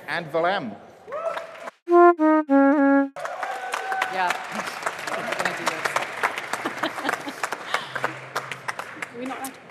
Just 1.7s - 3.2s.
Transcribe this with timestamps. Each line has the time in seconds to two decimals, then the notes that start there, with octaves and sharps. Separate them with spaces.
1.89 F4
2.19 D#4
2.49 C#4
2.73 D#4
2.78 C#4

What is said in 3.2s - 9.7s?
Yeah. We're gonna do this. Are we not allowed-